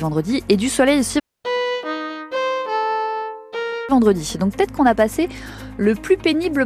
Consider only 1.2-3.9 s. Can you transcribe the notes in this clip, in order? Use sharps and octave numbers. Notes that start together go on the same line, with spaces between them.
B4
D#4
C5
A4
A#4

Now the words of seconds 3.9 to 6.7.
vendredi. Donc peut-être qu'on a passé le plus pénible